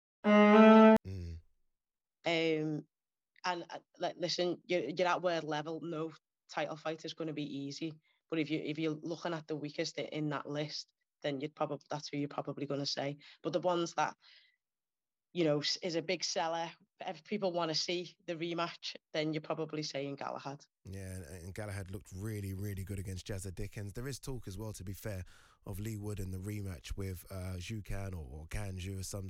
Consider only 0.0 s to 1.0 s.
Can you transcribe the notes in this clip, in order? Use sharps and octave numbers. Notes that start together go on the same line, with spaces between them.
G#3
A3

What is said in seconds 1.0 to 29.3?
Mm. Um, and uh, like, listen, you're, you're at world level. No title fight is going to be easy. But if you if you're looking at the weakest in that list, then you'd probably that's who you're probably going to say. But the ones that you know is a big seller, if people want to see the rematch, then you're probably saying Galahad. Yeah, and, Galahad looked really, really good against Jazza Dickens. There is talk as well, to be fair, of Leigh Wood and the rematch with uh, Zhu Can or, or Zhu, as some